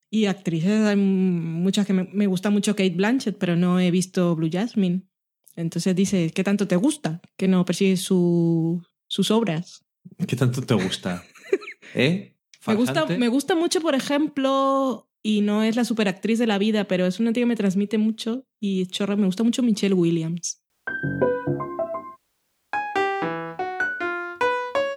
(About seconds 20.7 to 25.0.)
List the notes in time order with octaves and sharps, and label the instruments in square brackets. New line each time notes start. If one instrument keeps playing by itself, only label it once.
[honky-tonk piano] G6
F#1
B4
C#2
C6
E5
C6
[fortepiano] G#5
G4
E3
F#4
F#6
F4
B4
C#5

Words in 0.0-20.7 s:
Y actrices, hay muchas que me, me gusta mucho Kate Blanchett, pero no he visto Blue Jasmine. Entonces dice, ¿qué tanto te gusta? Que no persigues su- sus obras. ¿Qué tanto te gusta? ¿Eh? Me gusta, me gusta mucho, por ejemplo, y no es la superactriz de la vida, pero es una tía que me transmite mucho y chorra, me gusta mucho Michelle Williams.